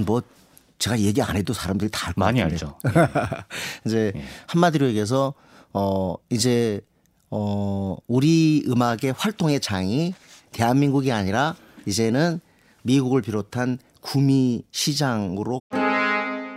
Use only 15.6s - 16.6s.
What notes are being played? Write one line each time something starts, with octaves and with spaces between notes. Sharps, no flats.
G#3 C4 A4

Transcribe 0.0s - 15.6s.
뭐 제가 얘기 안 해도 사람들이 다 많이 알죠. 이제 네. 한마디로 얘기해서 어 이제 어 우리 음악의 활동의 장이 대한민국이 아니라 이제는 미국을 비롯한 구미 시장으로